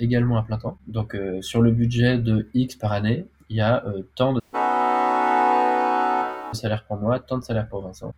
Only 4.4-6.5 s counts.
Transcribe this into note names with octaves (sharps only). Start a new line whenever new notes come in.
B3 C#4 D#4 F#4 A4 B4